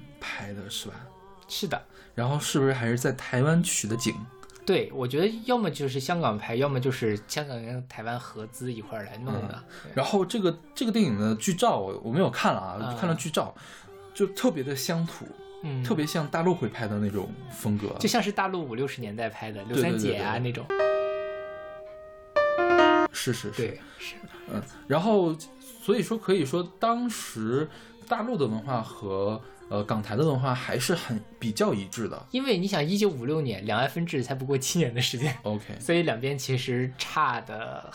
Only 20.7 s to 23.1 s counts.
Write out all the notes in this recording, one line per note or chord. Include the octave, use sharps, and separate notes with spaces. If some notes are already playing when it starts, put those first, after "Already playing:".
Already playing: G4
D#5
D5
F4
F4
D#4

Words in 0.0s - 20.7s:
拍的，是吧？是的，然后是不是还是在台湾取的景？对，我觉得要么就是香港拍，要么就是香港跟台湾合资一块儿来弄的。然后这个这个电影的剧照我我没有看了啊，啊看了剧照，就特别的乡土，嗯，特别像大陆会拍的那种风格，就像是大陆五六十年代拍的刘三姐啊那种。